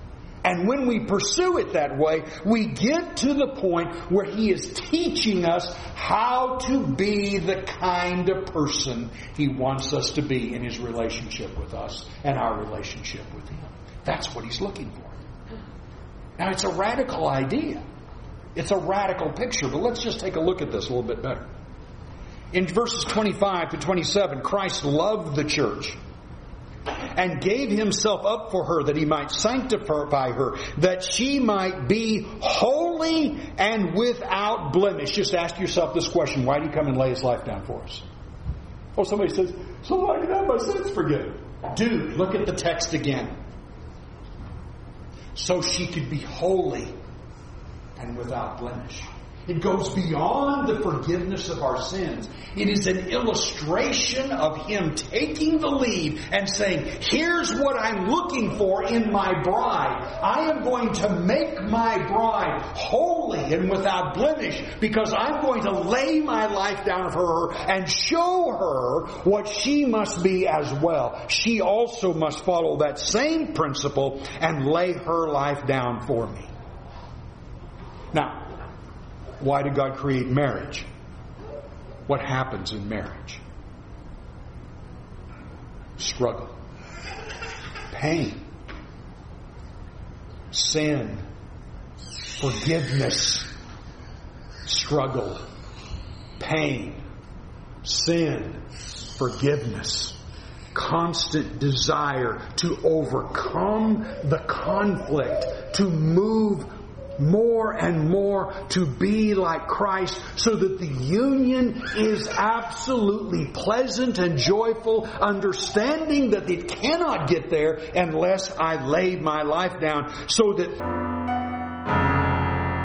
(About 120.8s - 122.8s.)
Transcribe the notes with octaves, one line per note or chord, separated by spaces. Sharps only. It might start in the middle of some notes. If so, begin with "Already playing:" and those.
Already playing: F2 F3 B3 D4
F#5
F1 F2 C#3 G#3